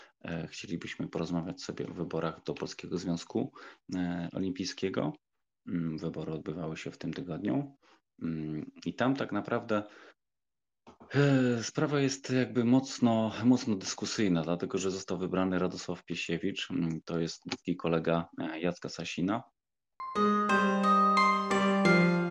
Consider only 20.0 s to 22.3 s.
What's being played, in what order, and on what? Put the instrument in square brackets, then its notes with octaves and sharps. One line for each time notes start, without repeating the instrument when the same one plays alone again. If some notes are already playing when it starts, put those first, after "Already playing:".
Already playing: [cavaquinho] C6
[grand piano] G#3 [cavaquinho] D#5
[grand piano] G3 [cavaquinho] C5
[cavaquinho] D#5
C6
[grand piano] G3 [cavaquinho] D5
[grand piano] F3 [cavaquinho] F5